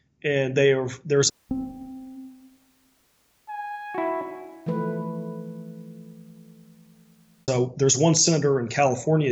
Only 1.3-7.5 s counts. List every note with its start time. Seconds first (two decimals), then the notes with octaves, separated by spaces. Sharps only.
1.51 C4
3.49 G#5
3.94 E4 F#4
4.66 E3 F3 A3 B4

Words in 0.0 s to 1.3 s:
and they are there's